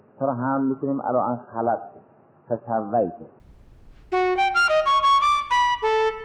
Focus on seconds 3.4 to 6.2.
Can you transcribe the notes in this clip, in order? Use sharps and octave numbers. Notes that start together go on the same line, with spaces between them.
F#4
G5
F6
D#5
C#6
C#6
D6
B5
A4